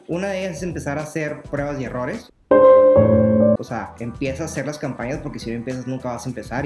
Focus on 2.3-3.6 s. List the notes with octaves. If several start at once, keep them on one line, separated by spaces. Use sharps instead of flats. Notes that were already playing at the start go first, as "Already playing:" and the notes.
D4 C5
A2 C#5
C5
C#5
D5